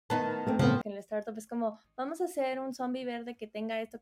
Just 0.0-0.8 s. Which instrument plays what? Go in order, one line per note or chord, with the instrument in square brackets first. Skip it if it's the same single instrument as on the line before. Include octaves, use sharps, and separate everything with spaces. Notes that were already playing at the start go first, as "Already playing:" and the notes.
[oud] D#3 B3 D#4 [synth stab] A5
[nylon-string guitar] A3 A#3 C4
[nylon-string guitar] A2 C4 [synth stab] C#3 B3 [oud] F3